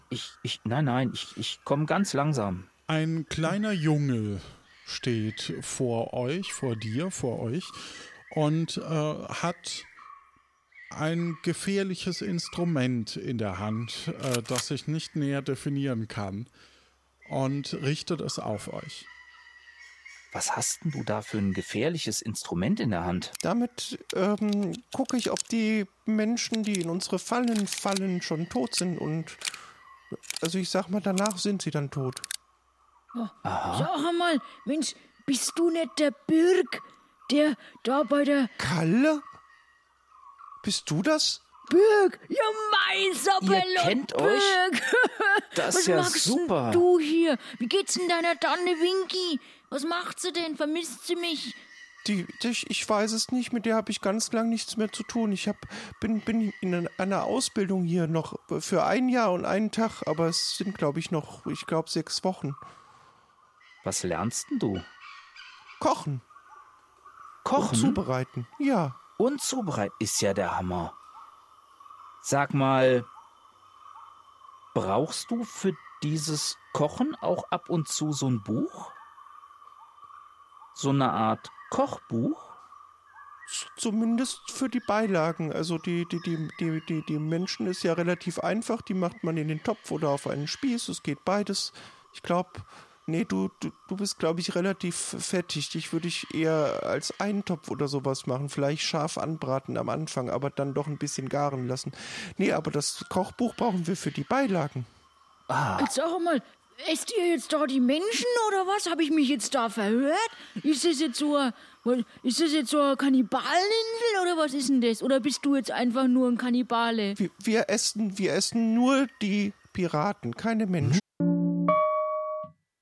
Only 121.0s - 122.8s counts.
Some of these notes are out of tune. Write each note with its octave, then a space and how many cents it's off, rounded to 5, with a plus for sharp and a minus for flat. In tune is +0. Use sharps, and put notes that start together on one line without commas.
F3 +0 D4 -35
D#5 -10 C#6 +30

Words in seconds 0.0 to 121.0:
Ich, ich, nein, nein, ich, ich komme ganz langsam. Ein kleiner Junge steht vor euch, vor dir, vor euch und äh, hat ein gefährliches Instrument in der Hand, äh, das ich nicht näher definieren kann und richtet es auf euch. Was hast denn du da für ein gefährliches Instrument in der Hand? Damit ähm, gucke ich, ob die Menschen, die in unsere Fallen fallen, schon tot sind und also ich sag mal, danach sind sie dann tot. Sag mal, Mensch, bist du nicht der Birg, der da bei der Kalle? Bist du das? Birg? Ja, mein Sabello. kennt euch? Birg. Das Was ist ja super. Du hier? Wie geht's denn deiner Tanne Winky? Was macht sie denn? Vermisst sie mich? Die, die, ich weiß es nicht, mit der habe ich ganz lang nichts mehr zu tun. Ich hab, bin, bin in einer Ausbildung hier noch für ein Jahr und einen Tag, aber es sind, glaube ich, noch, ich glaube, sechs Wochen. Was lernst denn du? Kochen Kochen und zubereiten. Ja. und zubereiten ist ja der Hammer. Sag mal, brauchst du für dieses Kochen auch ab und zu so ein Buch? So eine Art Kochbuch? Zumindest für die Beilagen. Also die, die, die, die, die, die Menschen ist ja relativ einfach. Die macht man in den Topf oder auf einen Spieß. Es geht beides. Ich glaube, nee, du, du, du bist, glaube ich, relativ fettig. Dich würde ich eher als Eintopf oder sowas machen. Vielleicht scharf anbraten am Anfang, aber dann doch ein bisschen garen lassen. Nee, aber das Kochbuch brauchen wir für die Beilagen. Jetzt sag mal, esst ihr jetzt da die Menschen oder was? Habe ich mich jetzt da verhört? Ist das jetzt so ein, ist das jetzt so eine Kannibalinsel oder was ist denn das? Oder bist du jetzt einfach nur ein Kannibale? Wir, wir essen, wir essen nur die Piraten, keine Menschen.